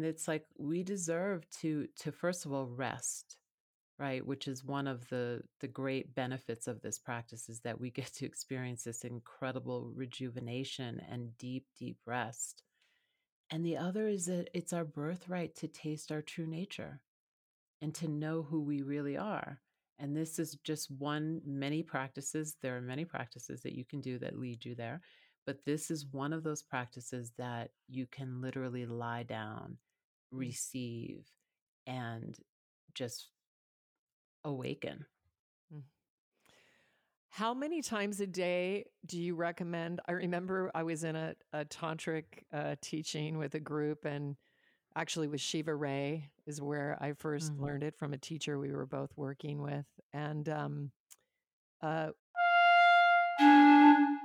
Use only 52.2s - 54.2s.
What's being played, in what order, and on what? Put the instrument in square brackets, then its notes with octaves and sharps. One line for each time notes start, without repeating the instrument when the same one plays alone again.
[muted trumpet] F5
[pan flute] D4 [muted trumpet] G#5